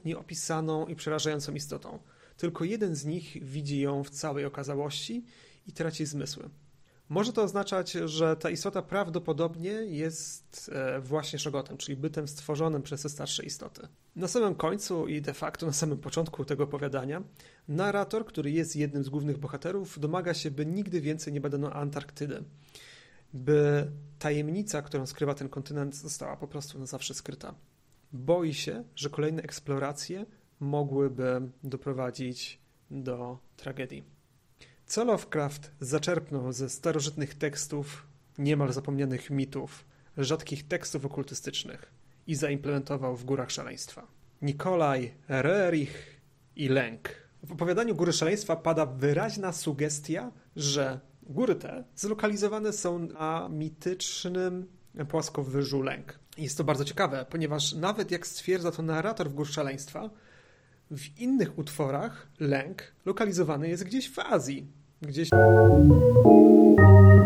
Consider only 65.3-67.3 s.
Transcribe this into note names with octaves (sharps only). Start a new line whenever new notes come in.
G#2 F4 A4 C#5 F#5
E2 D3
A#2 B4
A3 D#4 F4 G#4
G2 G3 G4 D#5 A#5